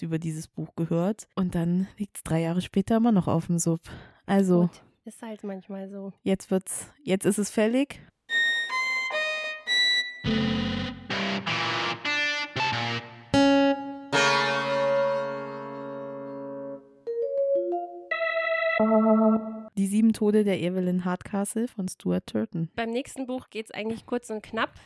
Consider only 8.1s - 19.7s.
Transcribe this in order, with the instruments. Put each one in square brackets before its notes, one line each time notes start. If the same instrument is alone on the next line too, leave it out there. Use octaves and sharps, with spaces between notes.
[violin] A#6
C6
D#5
B6
[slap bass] F#1 [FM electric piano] C#3 A3 [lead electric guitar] B3 C4
[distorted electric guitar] C2 G2
A#2 E3
D4
C3 A5
A#2
[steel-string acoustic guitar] C#4
[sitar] C#3 A3 A#3
[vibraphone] A#4
C#5
C#5
F4
F5
[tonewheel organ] E5
A3